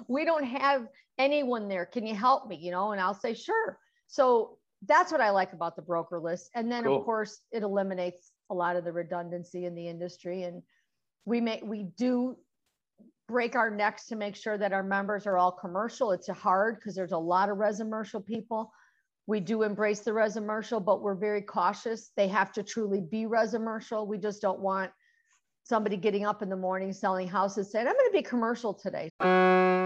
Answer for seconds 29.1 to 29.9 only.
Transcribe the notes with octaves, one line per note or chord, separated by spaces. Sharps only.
F#3